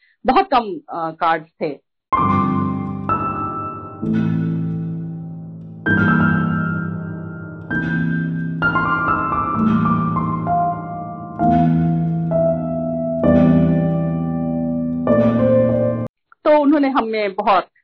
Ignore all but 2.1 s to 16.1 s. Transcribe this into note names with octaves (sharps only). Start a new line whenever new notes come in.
C6
G2 D3 F3 C4 D6
E6
A2 E3 A3 C4
G2 E3 A#3 G6
F6
E6
F6
C3 E3 A#3 G6
F6
C6
D6
E6
D6
A2 E3 G3 A#3 D6
D6
C6
F5
E2 E3 A3 F5
E5
E2 E3 G3 C4 D5
A#2 A3 C4 D5
C5
D5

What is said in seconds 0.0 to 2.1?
बहुत कम कार्ड थे।